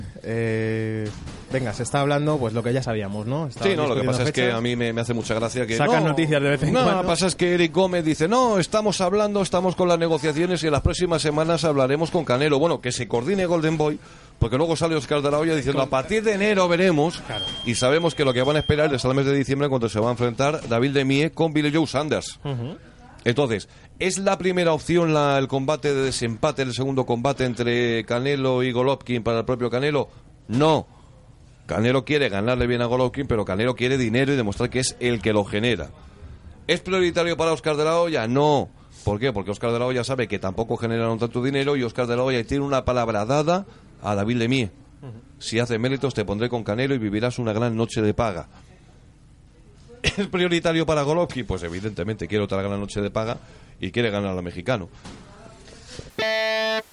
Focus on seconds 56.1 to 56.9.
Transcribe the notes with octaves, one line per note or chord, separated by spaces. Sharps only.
A4 E5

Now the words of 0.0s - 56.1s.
Eh, venga, se está hablando pues lo que ya sabíamos, ¿no? Sí, no, lo que pasa es que a mí me, me hace mucha gracia que... Sacan no, noticias de vez en no, cuando. lo que pasa es que Eric Gómez dice, no, estamos hablando, estamos con las negociaciones y en las próximas semanas hablaremos con Canelo. Bueno, que se coordine Golden Boy, porque luego sale Oscar de la Hoya diciendo, a partir de enero veremos, y sabemos que lo que van a esperar es al mes de diciembre cuando se va a enfrentar David Demie con Billy Joe Sanders. Entonces, ¿es la primera opción la, el combate de desempate, el segundo combate entre Canelo y Golovkin para el propio Canelo? No. Canelo quiere ganarle bien a Golovkin, pero Canelo quiere dinero y demostrar que es el que lo genera. ¿Es prioritario para Oscar de la Hoya? No. ¿Por qué? Porque Oscar de la Hoya sabe que tampoco generaron tanto dinero y Oscar de la Hoya tiene una palabra dada a David Lemie. Si hace méritos te pondré con Canelo y vivirás una gran noche de paga. ¿Es prioritario para Golovkin? Pues evidentemente quiere otra gran noche de paga y quiere ganar al mexicano.